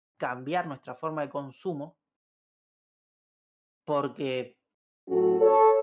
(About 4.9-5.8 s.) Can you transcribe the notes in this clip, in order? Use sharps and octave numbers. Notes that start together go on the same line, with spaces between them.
A2 F#3 C#4 F#4 A4
A4 C#5